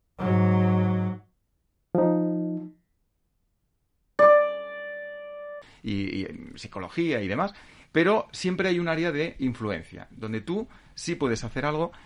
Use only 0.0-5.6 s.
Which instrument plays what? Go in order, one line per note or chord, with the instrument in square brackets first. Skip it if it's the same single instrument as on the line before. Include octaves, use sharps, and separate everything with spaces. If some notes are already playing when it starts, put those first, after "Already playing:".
[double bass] G#2 F#3
[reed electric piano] F3 D#4
[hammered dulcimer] D5